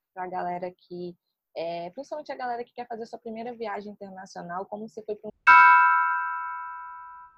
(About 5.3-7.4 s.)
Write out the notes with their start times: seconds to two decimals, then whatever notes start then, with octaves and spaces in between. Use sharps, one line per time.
5.47 B5 E6 F6 G6 C#7 E7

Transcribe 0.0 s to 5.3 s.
para a galera que, é, principalmente a galera que quer fazer sua primeira viagem internacional, como você foi para